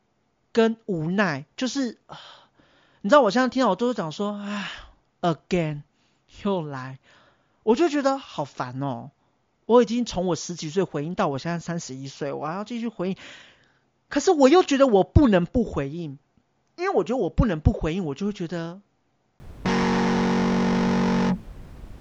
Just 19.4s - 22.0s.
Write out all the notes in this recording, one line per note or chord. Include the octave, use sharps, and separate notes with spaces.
F#3 A#3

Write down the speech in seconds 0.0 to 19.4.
跟无奈，就是你知道，我现在听到我都是讲说，哎。Again，又来，我就觉得好烦哦。我已经从我十几岁回应到我现在三十一岁，我还要继续回应。可是我又觉得我不能不回应，因为我觉得我不能不回应，我就会觉得